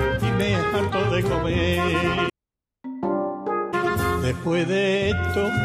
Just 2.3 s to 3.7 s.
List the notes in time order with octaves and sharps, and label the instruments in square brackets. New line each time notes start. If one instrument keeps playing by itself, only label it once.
[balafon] C4
[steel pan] G3 F4 [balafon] D4 C#5 A5
[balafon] F4 A#4 [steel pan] G#4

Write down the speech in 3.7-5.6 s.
Después de esto